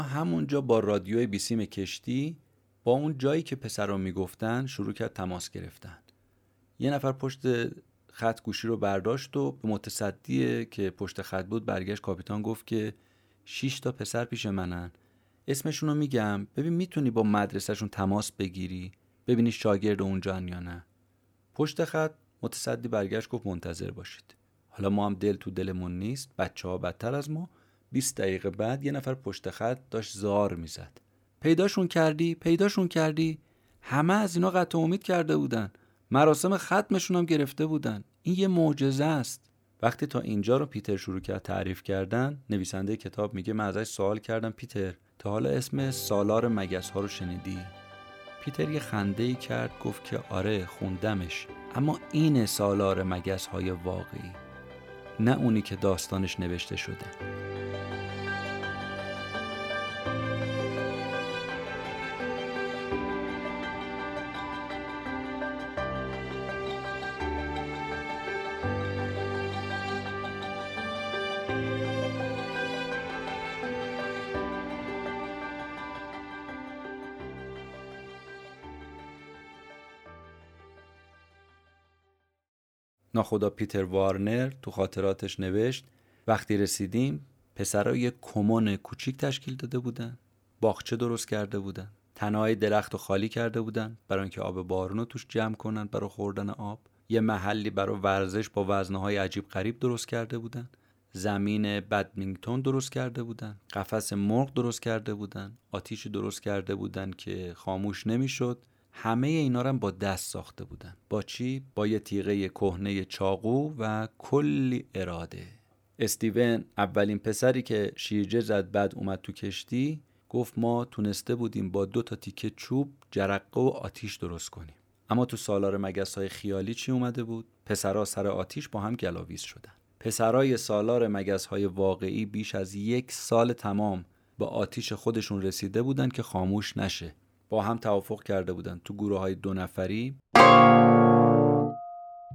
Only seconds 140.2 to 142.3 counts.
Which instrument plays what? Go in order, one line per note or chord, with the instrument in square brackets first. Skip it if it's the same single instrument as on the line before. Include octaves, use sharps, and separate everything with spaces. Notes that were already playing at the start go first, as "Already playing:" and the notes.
[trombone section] A#2 D3 [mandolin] A#3 C#5 [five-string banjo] G4 C5 [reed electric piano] F5 D#6